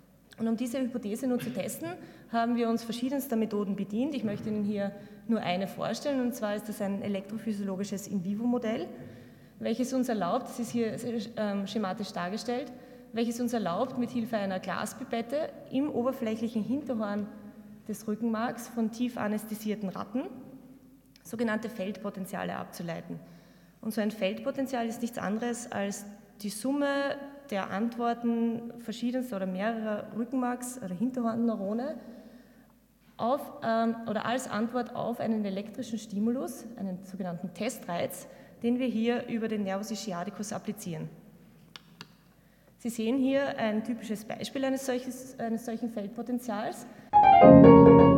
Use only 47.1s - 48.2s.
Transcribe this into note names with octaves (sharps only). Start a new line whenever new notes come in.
G#5
G5
F5
F1 D#2 C#3 F3 G#3 C5 D#5
A#4 C#5
A#4 C#5
C#5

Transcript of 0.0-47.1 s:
Und um diese Hypothese nun zu testen, haben wir uns verschiedenster Methoden bedient. Ich möchte Ihnen hier nur eine vorstellen, und zwar ist das ein elektrophysiologisches In-vivo-Modell, welches uns erlaubt, das ist hier ähm, schematisch dargestellt, welches uns erlaubt, mit Hilfe einer Glaspipette im oberflächlichen Hinterhorn des Rückenmarks von tief anästhesierten Ratten sogenannte Feldpotenziale abzuleiten. Und so ein Feldpotenzial ist nichts anderes als die Summe der Antworten verschiedenster oder mehrerer Rückenmarks- oder Hinterhornneurone auf, ähm, oder als Antwort auf einen elektrischen Stimulus, einen sogenannten Testreiz, den wir hier über den Nervus ischiadicus applizieren. Sie sehen hier ein typisches Beispiel eines, solches, eines solchen Feldpotenzials.